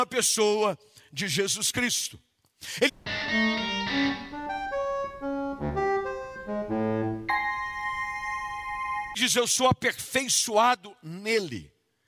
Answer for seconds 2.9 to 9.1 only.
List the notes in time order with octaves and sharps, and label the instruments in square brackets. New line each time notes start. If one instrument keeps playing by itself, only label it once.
[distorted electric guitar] G#3 D4
[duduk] A3 [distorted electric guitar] D#4
[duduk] G3 [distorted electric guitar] A#4
[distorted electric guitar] G3 B3 [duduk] C#4
[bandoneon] D4
G5
C#5
C#4
D2
G4
C5
G#3
A2
[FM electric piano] G#5 C6 A#6 C7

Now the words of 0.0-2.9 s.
pessoa de Jesus Cristo. Ele